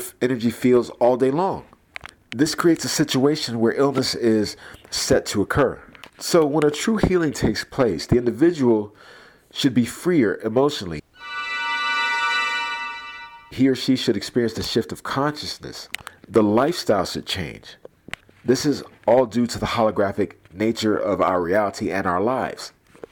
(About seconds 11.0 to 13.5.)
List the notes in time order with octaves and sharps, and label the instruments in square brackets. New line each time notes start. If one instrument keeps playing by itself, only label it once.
[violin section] A#5 D6 E6 F#6 B6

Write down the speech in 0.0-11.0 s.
energy fields all day long. This creates a situation where illness is set to occur. So, when a true healing takes place, the individual should be freer emotionally.